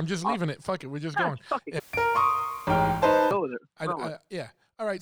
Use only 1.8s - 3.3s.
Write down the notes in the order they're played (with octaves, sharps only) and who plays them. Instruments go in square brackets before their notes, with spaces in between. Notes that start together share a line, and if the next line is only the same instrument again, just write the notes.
[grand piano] A#4 D7
C6 C#6 D#6
A1 G#2 G5 F6
D#4 B4 C5 A5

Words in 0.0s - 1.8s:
I'm just leaving it. Fuck it. We're just going. Fuck it, Yeah.